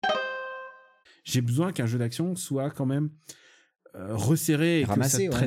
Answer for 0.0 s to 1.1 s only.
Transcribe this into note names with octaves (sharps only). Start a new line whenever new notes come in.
G5
D#5
C5